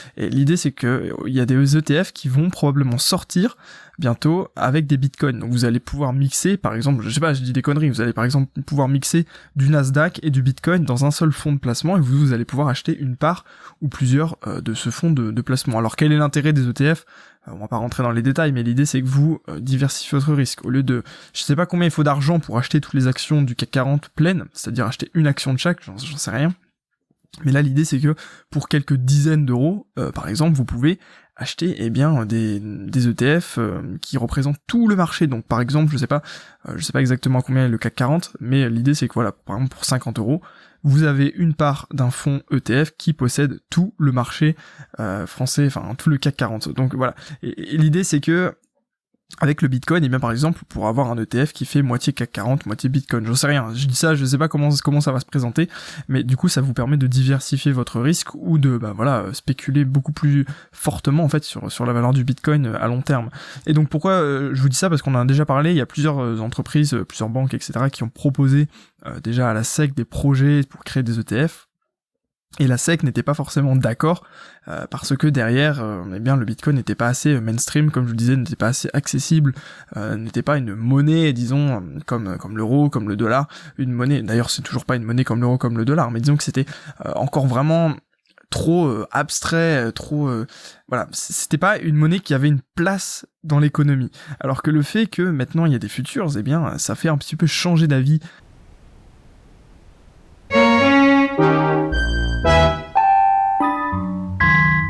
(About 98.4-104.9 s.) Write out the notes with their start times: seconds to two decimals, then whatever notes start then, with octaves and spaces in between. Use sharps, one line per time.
100.52 A#3 C#5
100.82 C#4
101.37 D#3 C#4 D#4 G4
101.91 A#1 G6
102.43 G1 D#2 E4 B4 E5 G#5
102.95 G5 A5
103.60 D4 B5 D#6 A6
103.92 F#2
104.40 C#2 F#2 D#3 C6 G#6 B6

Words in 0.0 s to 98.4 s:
Et l'idée c'est que euh, il y a des ETF qui vont probablement sortir bientôt avec des bitcoins. Donc vous allez pouvoir mixer, par exemple, je sais pas, je dis des conneries, vous allez par exemple pouvoir mixer du Nasdaq et du bitcoin dans un seul fonds de placement et vous, allez pouvoir acheter une part ou plusieurs euh, de ce fonds de, de placement. Alors quel est l'intérêt des ETF euh, on va pas rentrer dans les détails, mais l'idée c'est que vous diversifiez votre risque. Au lieu de, je sais pas combien il faut d'argent pour acheter toutes les actions du CAC 40 pleines, c'est-à-dire acheter une action de chaque, j'en sais rien. Mais là, l'idée, c'est que pour quelques dizaines d'euros, euh, par exemple, vous pouvez acheter eh bien des, des ETF qui représentent tout le marché. Donc, par exemple, je sais pas, je sais pas exactement combien est le CAC 40, mais l'idée, c'est que voilà, par exemple, pour 50 euros, vous avez une part d'un fonds ETF qui possède tout le marché euh, français, enfin tout le CAC 40. Donc voilà. Et, l'idée c'est que avec le Bitcoin, et bien par exemple, pour avoir un ETF qui fait moitié CAC 40, moitié Bitcoin, j'en sais rien. Je dis ça, je sais pas comment ça va se présenter, mais du coup, ça vous permet de diversifier votre risque ou de bah voilà spéculer beaucoup plus fortement en fait sur sur la valeur du Bitcoin euh, à long terme. Et donc pourquoi euh, je vous dis ça? Parce qu'on en a déjà parlé. Il y a plusieurs entreprises, plusieurs banques, etc. qui ont proposé euh, déjà à la SEC des projets pour créer des ETF. Et la SEC n'était pas forcément d'accord euh, parce que derrière, euh, eh bien, le Bitcoin n'était pas assez mainstream, comme je vous disais, n'était pas assez accessible, n'était pas une monnaie, disons, comme comme l'euro, comme le dollar, une monnaie. D'ailleurs, c'est toujours pas une monnaie comme l'euro, comme le dollar, mais disons que c'était encore vraiment trop euh, abstrait, euh, trop euh, voilà, c'était pas une monnaie qui avait une place dans l'économie. Alors que le fait que maintenant il y a des futurs, eh bien ça fait un petit peu changer d'avis